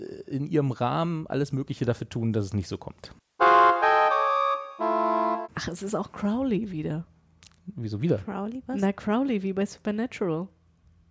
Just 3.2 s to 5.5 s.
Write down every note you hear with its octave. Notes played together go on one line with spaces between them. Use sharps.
F4 F#4 G#4 C5 F5 F#5
A4 D#5 G5 G#5
C#5 D6 D#6
A3 E4 F4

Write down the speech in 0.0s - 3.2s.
in ihrem Rahmen alles Mögliche dafür tun, dass es nicht so kommt.